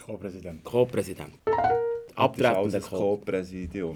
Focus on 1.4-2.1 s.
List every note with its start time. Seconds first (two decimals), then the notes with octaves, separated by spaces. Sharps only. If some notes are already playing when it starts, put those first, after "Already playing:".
1.47 A4
1.53 A#5
1.58 F5
1.64 F#5
1.70 A#4